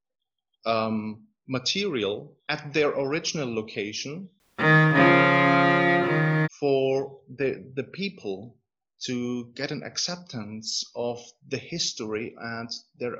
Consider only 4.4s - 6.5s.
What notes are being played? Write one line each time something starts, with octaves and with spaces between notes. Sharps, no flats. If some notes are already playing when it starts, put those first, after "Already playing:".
D#3
C#3 F3
D#3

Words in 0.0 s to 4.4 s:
um, material at their original location